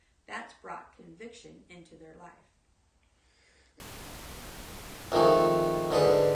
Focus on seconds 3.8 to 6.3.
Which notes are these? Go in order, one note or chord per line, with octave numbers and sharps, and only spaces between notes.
F2 D#3 G#3 A3
G#2 D3 G#3 B4